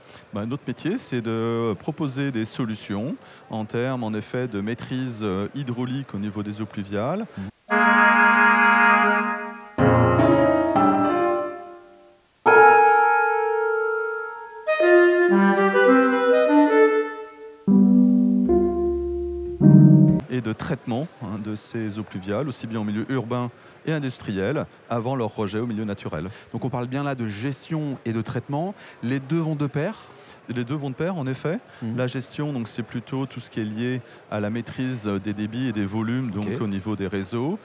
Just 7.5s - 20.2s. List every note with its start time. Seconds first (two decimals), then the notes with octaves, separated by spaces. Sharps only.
7.70 G#3 A#3 G#4
9.78 F2 A#2 C#3 C4
10.18 C#4 D#4 E4
10.75 G3 D4 G5 E6
11.05 F4 D5
12.46 A4 A#4 G#5
14.67 D#5
14.82 F4
15.17 F4
15.30 G3
15.56 G4
15.73 B4
15.87 C4
16.11 B4
16.32 D#5
16.48 D4
16.68 A4
17.68 G3 B3
18.49 C#2 F4
19.61 D3 E3 F#3 G3 A3 D#4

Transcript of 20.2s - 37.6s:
et de traitement hein, de ces eaux pluviales, aussi bien au milieu urbain et industriel, avant leur rejet au milieu naturel. Donc on parle bien là de gestion et de traitement. Les deux vont de pair? Les deux vont de pair, en effet. Mhm. La gestion, donc, c'est plutôt tout ce qui est lié à la maîtrise des débits et des volumes, donc au niveau des réseaux.